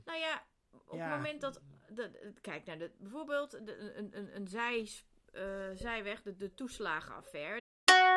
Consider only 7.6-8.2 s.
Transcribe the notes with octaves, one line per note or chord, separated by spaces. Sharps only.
F#4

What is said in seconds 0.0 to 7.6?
Nou ja, op Ja. het moment dat. De, kijk naar de, bijvoorbeeld de, een, een, een zij, eh, zijweg, de, de toeslagenaffaire.